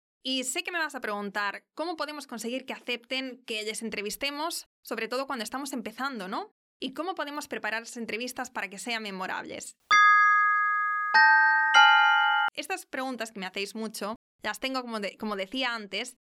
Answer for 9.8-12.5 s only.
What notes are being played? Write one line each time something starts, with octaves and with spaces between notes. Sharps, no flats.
D#6 G#6 C7
A5 G6 A#6
G#5 A5 F6 C7 F#7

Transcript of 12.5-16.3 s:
Estas preguntas que me hacéis mucho, las tengo, como, como decía antes,